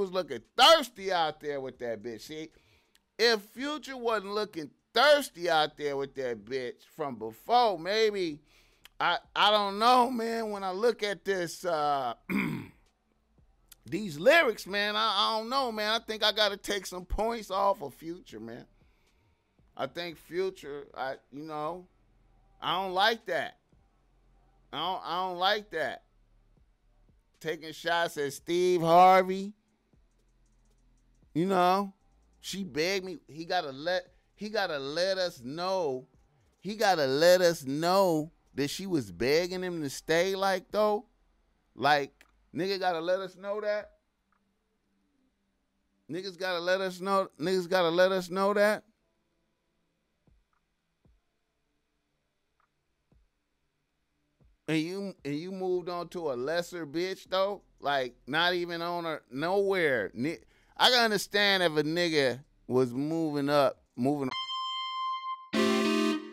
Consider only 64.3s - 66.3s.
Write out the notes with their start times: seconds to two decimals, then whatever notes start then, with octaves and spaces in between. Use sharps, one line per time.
64.32 C6
65.54 A3 C#4 F4 G4 C5
65.85 D#4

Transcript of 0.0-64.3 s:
was looking thirsty out there with that bitch. See, if Future wasn't looking thirsty out there with that bitch from before, maybe I I don't know, man. When I look at this uh these lyrics, man, I, I don't know, man. I think I gotta take some points off of Future, man. I think Future, I you know, I don't like that. I don't, I don't like that. Taking shots at Steve Harvey. You know, she begged me. He gotta let he gotta let us know. He gotta let us know that she was begging him to stay. Like though, like nigga gotta let us know that. Niggas gotta let us know. Niggas gotta let us know that. And you and you moved on to a lesser bitch though, like not even on her nowhere. I can understand if a nigga was moving up, moving